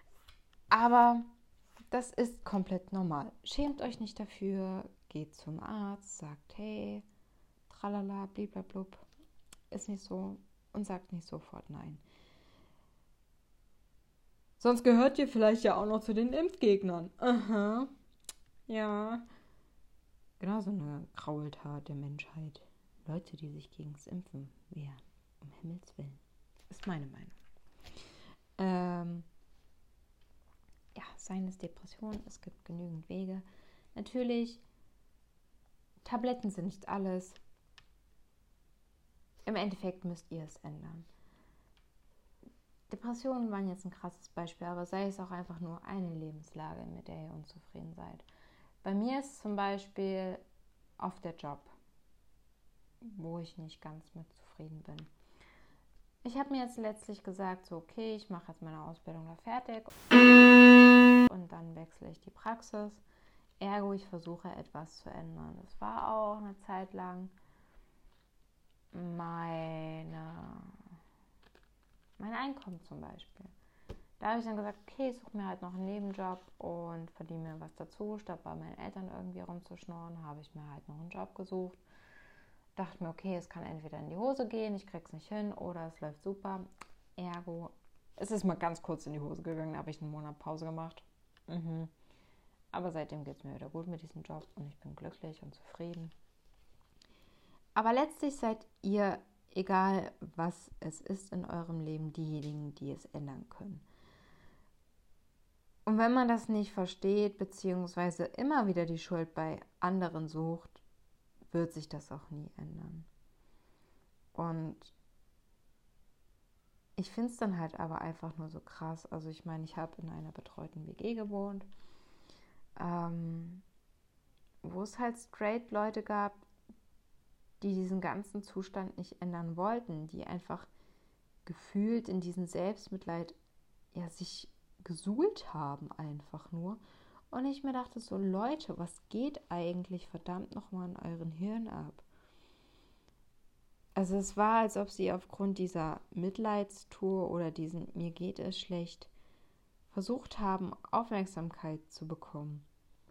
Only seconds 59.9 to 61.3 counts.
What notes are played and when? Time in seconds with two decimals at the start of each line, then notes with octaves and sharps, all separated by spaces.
60.11 B3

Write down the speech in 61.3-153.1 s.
und dann wechsle ich die Praxis. Ergo, ich versuche etwas zu ändern. Das war auch eine Zeit lang meine, mein Einkommen zum Beispiel. Da habe ich dann gesagt, okay, ich suche mir halt noch einen Nebenjob und verdiene mir was dazu. Statt bei meinen Eltern irgendwie rumzuschnorren, habe ich mir halt noch einen Job gesucht. Dachte mir, okay, es kann entweder in die Hose gehen, ich krieg's nicht hin, oder es läuft super. Ergo, es ist mal ganz kurz in die Hose gegangen, da habe ich einen Monat Pause gemacht. Mhm. Aber seitdem geht es mir wieder gut mit diesem Job und ich bin glücklich und zufrieden. Aber letztlich seid ihr, egal was es ist in eurem Leben, diejenigen, die es ändern können. Und wenn man das nicht versteht, beziehungsweise immer wieder die Schuld bei anderen sucht, wird sich das auch nie ändern. Und ich finde es dann halt aber einfach nur so krass. Also ich meine, ich habe in einer betreuten WG gewohnt, ähm, wo es halt straight Leute gab, die diesen ganzen Zustand nicht ändern wollten, die einfach gefühlt in diesen Selbstmitleid ja sich gesuhlt haben einfach nur Und ich mir dachte so, Leute, was geht eigentlich verdammt nochmal in euren Hirn ab? Also es war, als ob sie aufgrund dieser Mitleidstour oder diesen mir geht es schlecht versucht haben, Aufmerksamkeit zu bekommen.